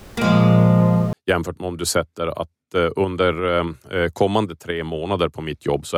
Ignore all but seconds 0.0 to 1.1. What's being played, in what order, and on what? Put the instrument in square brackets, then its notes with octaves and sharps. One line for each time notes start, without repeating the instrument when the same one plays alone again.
[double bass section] A#2 [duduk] F3 [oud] G#3 A#3